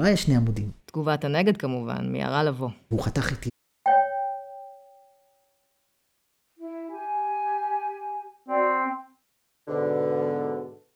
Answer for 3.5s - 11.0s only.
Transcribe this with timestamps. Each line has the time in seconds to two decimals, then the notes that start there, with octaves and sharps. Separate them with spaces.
3.86 C#5 G5
6.59 E4
6.91 G4 G#5
8.49 C4 F#4 D5
9.68 G#2 B2 D3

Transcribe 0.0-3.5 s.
היה שני עמודים. תגובת הנגד כמובן, מיהרה לבוא. והוא חתך איתי